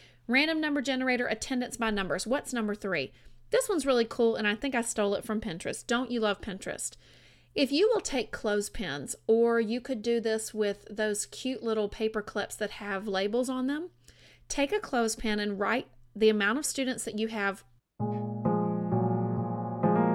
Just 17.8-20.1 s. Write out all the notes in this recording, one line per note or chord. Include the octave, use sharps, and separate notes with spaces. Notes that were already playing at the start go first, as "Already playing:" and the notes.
A#2 G#3
F3 G#3
A#2 F#3
A#2
F3 G#3
A#3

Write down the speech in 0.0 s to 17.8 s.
random number generator, attendance by numbers. What's number three? This one's really cool, and I think I stole it from Pinterest. Don't you love Pinterest? If you will take clothespins, or you could do this with those cute little paper clips that have labels on them, take a clothespin and write the amount of students that you have